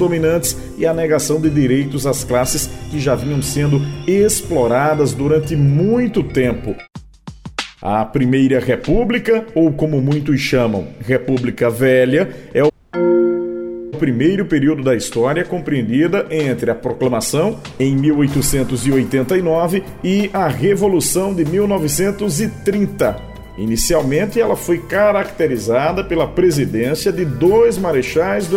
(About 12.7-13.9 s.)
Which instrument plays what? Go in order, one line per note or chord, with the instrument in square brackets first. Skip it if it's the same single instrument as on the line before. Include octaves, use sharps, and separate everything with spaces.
[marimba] F3 A#3 F4 C5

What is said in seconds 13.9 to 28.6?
primeiro período da história compreendida entre a proclamação em 1889 e a Revolução de 1930. Inicialmente, ela foi caracterizada pela presidência de dois marechais do